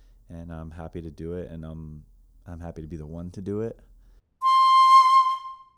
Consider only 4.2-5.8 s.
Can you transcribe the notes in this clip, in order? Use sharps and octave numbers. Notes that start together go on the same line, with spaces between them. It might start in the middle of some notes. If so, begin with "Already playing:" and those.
C6